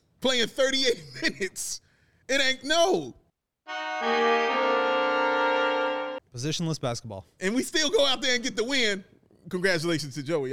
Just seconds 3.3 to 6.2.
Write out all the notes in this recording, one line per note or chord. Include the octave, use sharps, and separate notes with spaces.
D#4 F#4
A#3 D#4 G4 G#5
D3 C4 A#4 A#5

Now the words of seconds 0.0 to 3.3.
playing 38 minutes. It ain't no.